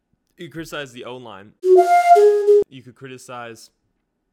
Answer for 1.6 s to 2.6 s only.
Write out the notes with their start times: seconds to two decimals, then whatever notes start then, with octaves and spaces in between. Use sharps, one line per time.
1.64 F#4
1.77 F5
2.15 G#4
2.47 G#4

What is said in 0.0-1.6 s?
You criticize the O line.